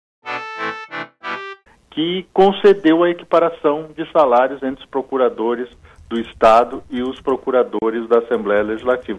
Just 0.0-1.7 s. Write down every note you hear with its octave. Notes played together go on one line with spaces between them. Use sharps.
B2 B3 D4 A4
A2 E3 A3 C4 E4
C3 E3 A3 D4
B2 G3 B3 E4 G4